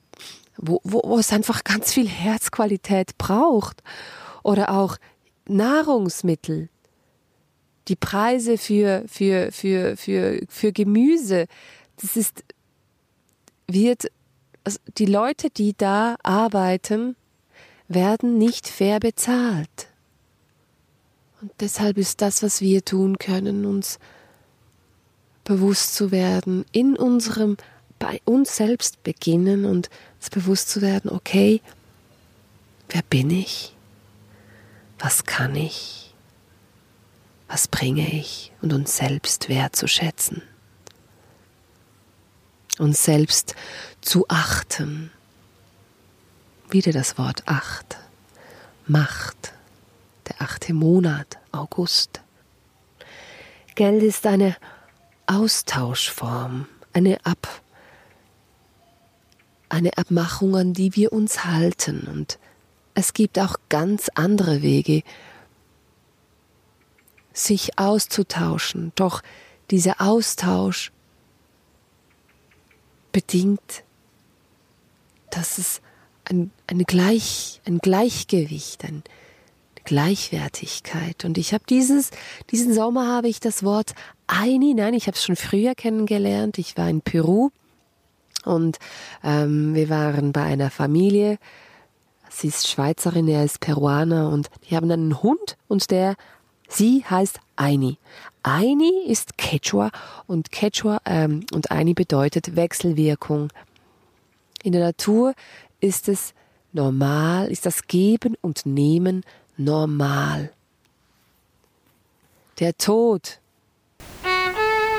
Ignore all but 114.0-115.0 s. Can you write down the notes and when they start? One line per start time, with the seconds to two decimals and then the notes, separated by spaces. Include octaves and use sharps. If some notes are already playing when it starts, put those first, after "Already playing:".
114.25 F#4
114.56 A4